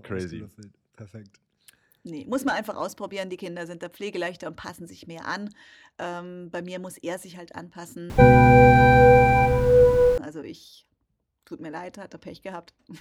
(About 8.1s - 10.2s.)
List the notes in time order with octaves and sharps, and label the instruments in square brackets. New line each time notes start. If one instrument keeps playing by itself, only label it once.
[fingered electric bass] C#2 B2 [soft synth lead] B4 [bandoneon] G5